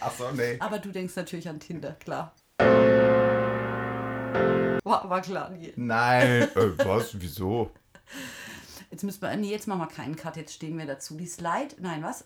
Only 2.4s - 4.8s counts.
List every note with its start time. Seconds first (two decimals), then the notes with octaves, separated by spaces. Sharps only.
2.60 C2 A#2 F#3 A3 C4
4.34 C2 C3 F3 A3